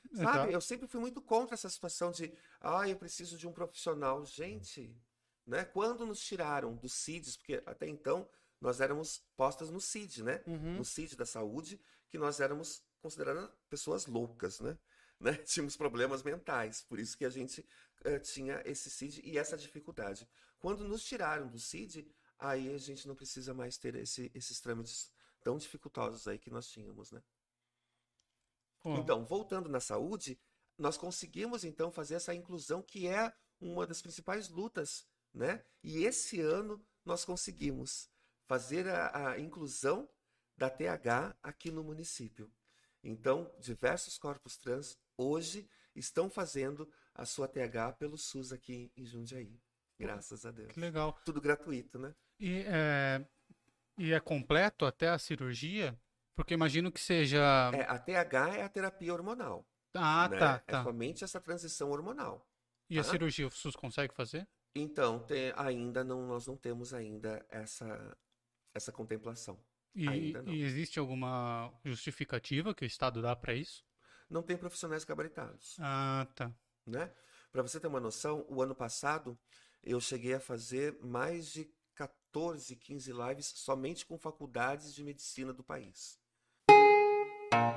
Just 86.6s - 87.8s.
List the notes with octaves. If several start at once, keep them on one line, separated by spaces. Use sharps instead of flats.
G#4
A#2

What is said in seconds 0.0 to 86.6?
Exato. Sabe, eu sempre fui muito contra essa situação de, ah, eu preciso de um profissional. Gente, né? Quando nos tiraram do CIDs, porque até então nós éramos postas no CID, né? Uhum. No CID da saúde, que nós éramos consideradas pessoas loucas, né? Né? Tínhamos problemas mentais, por isso que a gente eh, tinha esse CID e essa dificuldade. Quando nos tiraram do CID, aí a gente não precisa mais ter esse- esses trâmites tão dificultosos aí que nós tínhamos, né? Pô, Então, voltando na saúde, nós conseguimos então fazer essa inclusão que é uma das principais lutas, né? E esse ano nós conseguimos fazer a, a inclusão da TH aqui no município. Então, diversos corpos trans hoje estão fazendo a sua TH pelo SUS aqui em Jundiaí. Graças a Deus. que legal. Tudo gratuito, né? E é, e é completo até a cirurgia? Porque imagino que seja. É, a TH é a terapia hormonal, Ah, né? tá, É tá. somente essa transição hormonal. E a tá? cirurgia o SUS consegue fazer? Então, ainda não, nós não temos ainda essa, essa contemplação. E, Ainda não. e existe alguma justificativa que o Estado dá para isso? Não tem profissionais gabaritados, Ah, tá. né? Para você ter uma noção, o ano passado eu cheguei a fazer mais de 14, 15 lives somente com faculdades de medicina do país.